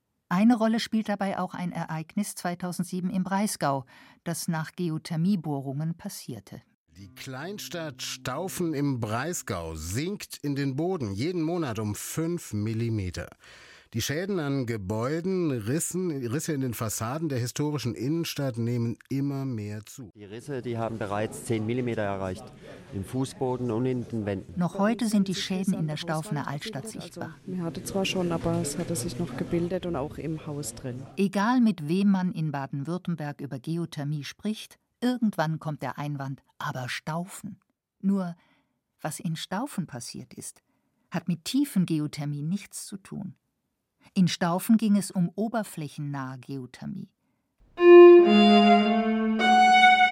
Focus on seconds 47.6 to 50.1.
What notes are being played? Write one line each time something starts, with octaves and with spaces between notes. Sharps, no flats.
F4
G#3 F5
A3
F#5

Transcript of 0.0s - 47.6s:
Eine Rolle spielt dabei auch ein Ereignis 2007 im Breisgau, das nach Geothermiebohrungen passierte. Die Kleinstadt Staufen im Breisgau sinkt in den Boden jeden Monat um 5 Millimeter. Die Schäden an Gebäuden, Rissen, Risse in den Fassaden der historischen Innenstadt nehmen immer mehr zu. Die Risse, die haben bereits 10 Millimeter erreicht, im Fußboden und in den Wänden. Noch heute sind die Schäden in der Staufener Altstadt sichtbar. Also, mir hatte zwar schon, aber es hatte sich noch gebildet und auch im Haus drin. Egal mit wem man in Baden-Württemberg über Geothermie spricht, Irgendwann kommt der Einwand, aber Staufen. Nur, was in Staufen passiert ist, hat mit Tiefengeothermie nichts zu tun. In Staufen ging es um oberflächennahe Geothermie.